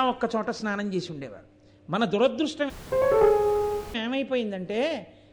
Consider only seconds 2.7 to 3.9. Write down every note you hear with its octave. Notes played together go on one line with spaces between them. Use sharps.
C5
C#5
A4
G#4